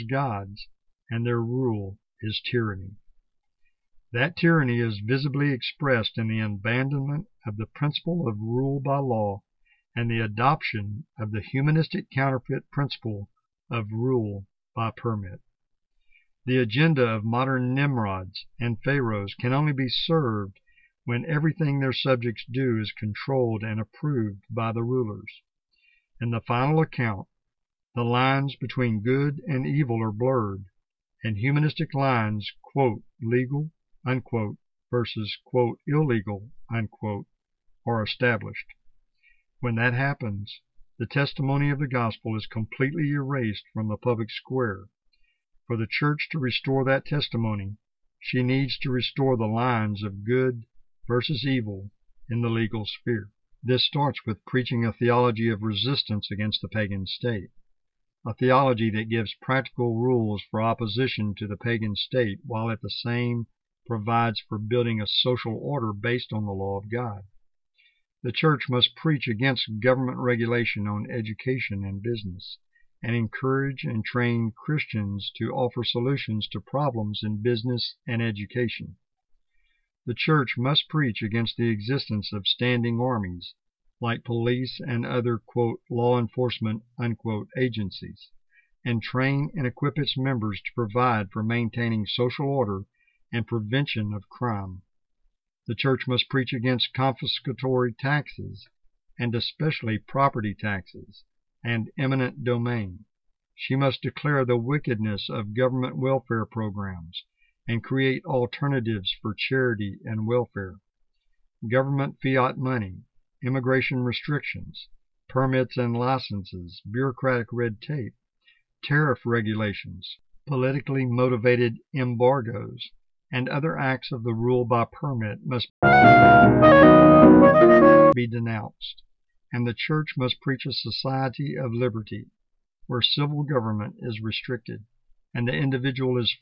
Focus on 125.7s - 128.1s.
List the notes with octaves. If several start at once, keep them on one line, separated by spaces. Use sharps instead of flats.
C#2 F5
F#5
B2 G#3 D#4 F5
C#2
B2 G#3 D#4
D#2 D#5
C#5
D#3 F#3 B3 D#5
D#2
D#3 F#3 B3
D#3 C#5
D#5
A#3 F4
D#5
D#3 C#5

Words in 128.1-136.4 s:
be denounced, and the church must preach a society of liberty, where civil government is restricted, and the individual is